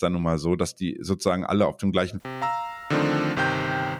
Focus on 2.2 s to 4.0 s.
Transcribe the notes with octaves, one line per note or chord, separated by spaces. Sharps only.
C3
F5 A#5 E6
D3 D#3 F3 A3 C4 D4
G1 C3 D#3 C5 G5 G6